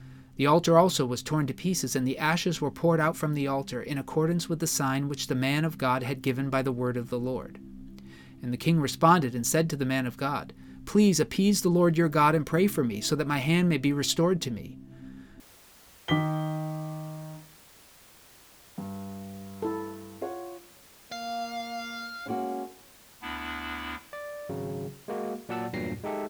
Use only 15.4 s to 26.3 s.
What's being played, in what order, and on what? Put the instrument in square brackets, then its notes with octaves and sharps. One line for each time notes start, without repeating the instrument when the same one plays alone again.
[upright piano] D#3 D6 B6 G7
[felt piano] G2
[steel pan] E4 A4
[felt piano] F4 C#5 F#5
[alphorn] A#3 [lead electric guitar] F5
[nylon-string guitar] G#3 A#3 F#4 [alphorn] C#4
[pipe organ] D2 B3 D4 E4
[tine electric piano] D5
G#1 C#3 F#3
G#3 A#3 F#4
A#2 F#3 D5 F#5 A5 E6
E2 G2 A#2 F#3 A#6 C7
G#3 D#4 G4 A4 E5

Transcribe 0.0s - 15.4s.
The altar also was torn to pieces, and the ashes were poured out from the altar, in accordance with the sign which the man of God had given by the word of the Lord. And the king responded and said to the man of God, Please appease the Lord your God and pray for me, so that my hand may be restored to me.